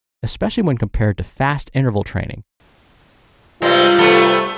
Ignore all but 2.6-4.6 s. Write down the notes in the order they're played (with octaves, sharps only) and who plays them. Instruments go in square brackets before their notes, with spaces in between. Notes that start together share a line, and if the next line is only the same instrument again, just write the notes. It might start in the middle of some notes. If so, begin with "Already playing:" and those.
[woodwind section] G2 G3 [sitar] C3 G#3 [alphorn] F4
[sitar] C3 A3 B3